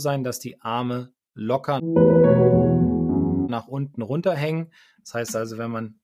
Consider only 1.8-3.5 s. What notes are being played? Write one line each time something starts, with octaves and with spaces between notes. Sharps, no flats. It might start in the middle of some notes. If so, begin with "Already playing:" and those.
Already playing: E3
E2 B4
B4
B2 C#5
F#4
E2
E2
F#2